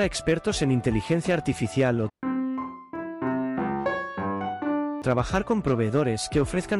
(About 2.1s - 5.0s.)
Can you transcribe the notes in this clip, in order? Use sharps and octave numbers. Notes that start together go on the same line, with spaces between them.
C4
C6
E4
C3
C#2
C#5
G2
F#5
D4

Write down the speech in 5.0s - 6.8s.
trabajar con proveedores que ofrezcan